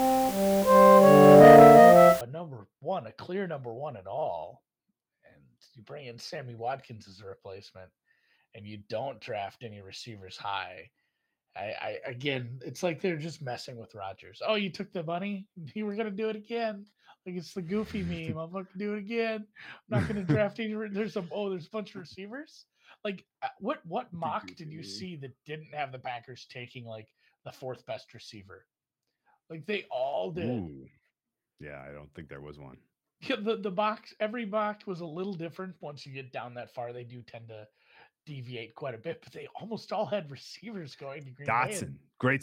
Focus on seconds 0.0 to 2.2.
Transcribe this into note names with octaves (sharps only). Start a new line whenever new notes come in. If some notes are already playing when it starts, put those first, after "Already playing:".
Already playing: C4
G3
G3 C5
D3 C#5
A#3 D#5
E5
F3 D#5
E5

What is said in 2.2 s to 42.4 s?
a number one, a clear number one at all, and you bring in Sammy Watkins as a replacement, and you don't draft any receivers high, I, I again, it's like they're just messing with Rodgers. Oh, you took the money? You were gonna do it again? Like it's the goofy meme. I'm gonna do it again. I'm not gonna draft any. There's some. Oh, there's a bunch of receivers. Like uh, what? What mock did you see that didn't have the Packers taking like the fourth best receiver? Like they all did. Ooh. Yeah, I don't think there was one. Yeah, the the box every box was a little different. Once you get down that far, they do tend to deviate quite a bit, but they almost all had receivers going to Green and Dotson, great